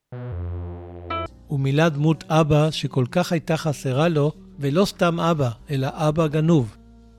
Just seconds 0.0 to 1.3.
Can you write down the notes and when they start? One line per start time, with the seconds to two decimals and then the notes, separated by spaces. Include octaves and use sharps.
0.12 B2
0.32 F2
1.10 E4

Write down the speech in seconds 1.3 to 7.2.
הוא מילא דמות אבא שכל כך הייתה חסרה לו, ולא סתם אבא, אלא אבא גנוב.